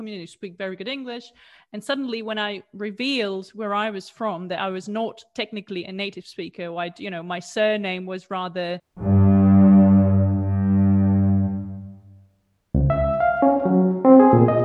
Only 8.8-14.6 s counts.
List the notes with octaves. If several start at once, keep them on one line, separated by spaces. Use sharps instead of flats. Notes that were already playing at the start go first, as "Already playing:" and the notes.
G2
G2
C#2
E5
F5
C#4
F#3
C4
G#4
A#2
D#5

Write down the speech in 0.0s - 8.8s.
community speak very good English, and suddenly, when I revealed where I was from, that I was not technically a native speaker, I, you know, my surname was rather